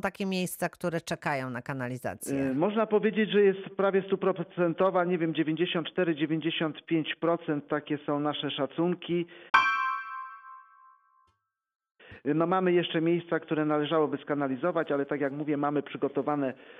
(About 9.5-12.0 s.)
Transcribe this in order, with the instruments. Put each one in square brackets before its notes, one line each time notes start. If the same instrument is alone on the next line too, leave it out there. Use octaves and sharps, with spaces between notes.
[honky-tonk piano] C6 C#6 E6 G6 D7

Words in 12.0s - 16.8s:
No mamy jeszcze miejsca, które należałoby skanalizować, ale tak jak mówię, mamy przygotowane